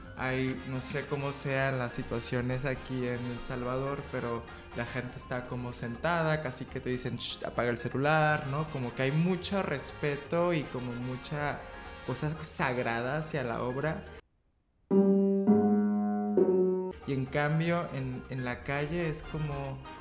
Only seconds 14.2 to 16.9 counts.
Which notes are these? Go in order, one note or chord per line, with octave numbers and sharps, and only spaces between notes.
G3
G#2
F#3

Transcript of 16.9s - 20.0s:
Y en cambio, en, en la calle es como,